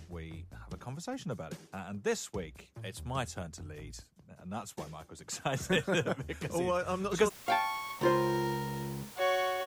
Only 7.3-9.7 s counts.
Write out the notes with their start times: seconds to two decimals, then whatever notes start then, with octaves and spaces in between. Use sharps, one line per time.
7.48 F5 G5 A5 C#6
8.01 C#2 F4 A#4 C5
9.17 F#4 C#5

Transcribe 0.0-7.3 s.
we have a conversation about it. And this week, it's my turn to lead, and that's why Michael's excited. because Oh, I- I'm not because